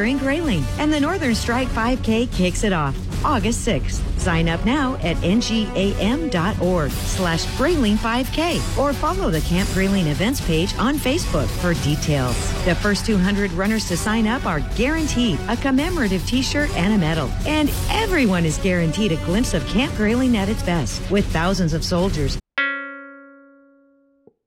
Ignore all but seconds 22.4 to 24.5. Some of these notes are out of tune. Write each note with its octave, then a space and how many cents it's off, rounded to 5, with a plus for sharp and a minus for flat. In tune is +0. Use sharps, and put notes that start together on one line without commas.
C#4 +0 C5 +0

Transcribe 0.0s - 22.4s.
in Grayling. And the Northern Strike 5K kicks it off August 6th. Sign up now at ngam.org slash Grayling 5K or follow the Camp Grayling events page on Facebook for details. The first 200 runners to sign up are guaranteed a commemorative t-shirt and a medal. And everyone is guaranteed a glimpse of Camp Grayling at its best with thousands of soldiers